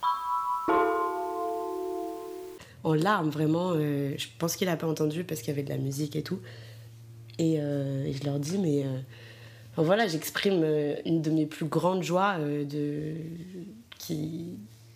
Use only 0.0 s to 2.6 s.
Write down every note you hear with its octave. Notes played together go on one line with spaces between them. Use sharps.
B5 C#6 E6
E4 F#4 A4 F5 A5 C6